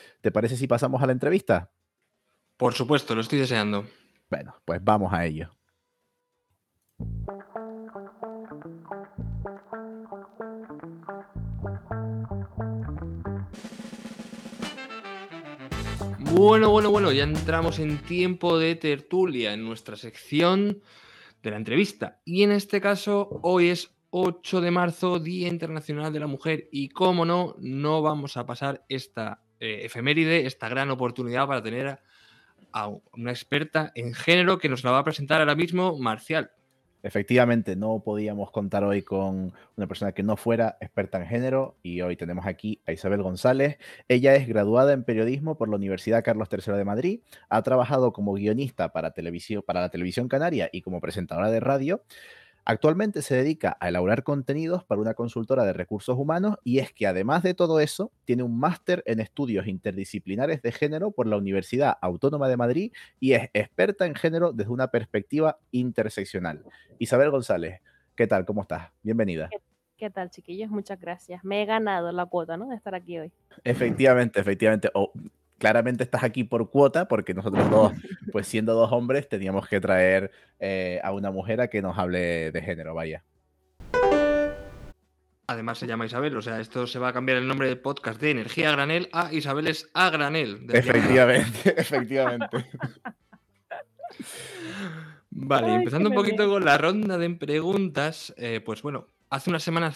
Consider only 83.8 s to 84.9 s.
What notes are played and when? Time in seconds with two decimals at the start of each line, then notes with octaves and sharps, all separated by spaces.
83.94 B4
84.03 G4
84.11 D4